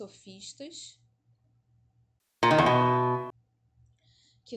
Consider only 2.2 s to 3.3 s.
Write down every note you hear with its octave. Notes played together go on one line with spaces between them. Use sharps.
A#2
D#3
E2
B2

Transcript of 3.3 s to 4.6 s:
que